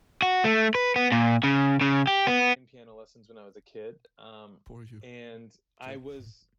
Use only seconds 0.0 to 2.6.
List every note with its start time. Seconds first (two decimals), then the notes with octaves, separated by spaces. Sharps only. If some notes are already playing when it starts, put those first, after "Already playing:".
0.22 F#4
0.44 A3
0.75 B4
0.96 B3
1.12 A#2
1.44 C#3
1.81 C#3
2.07 G4
2.27 B3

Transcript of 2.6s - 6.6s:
in piano lessons when I was a kid. Um, Poor you. And I was